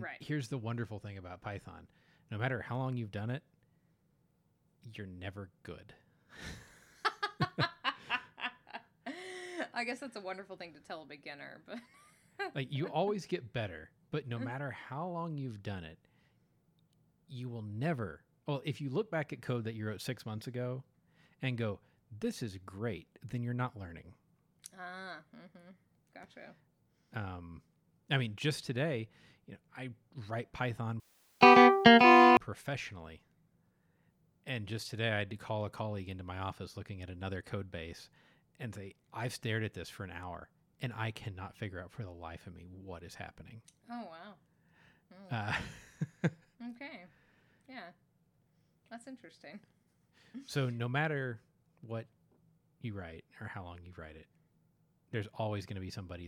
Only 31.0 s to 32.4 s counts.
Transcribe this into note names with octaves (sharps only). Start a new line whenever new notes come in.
B3 G4
B3
A#3
B3 F4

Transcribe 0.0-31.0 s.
Right. here's the wonderful thing about Python no matter how long you've done it, you're never good. I guess that's a wonderful thing to tell a beginner, but Like, you always get better, but no matter how long you've done it, you will never. Well, if you look back at code that you wrote six months ago and go, this is great, then you're not learning. ah, mm-hmm. gotcha. um, I mean, just today, you know, I write Python